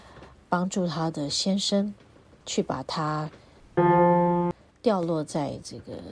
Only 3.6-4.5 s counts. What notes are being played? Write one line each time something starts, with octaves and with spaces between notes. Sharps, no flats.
F3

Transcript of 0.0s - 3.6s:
帮助他的先生，去把他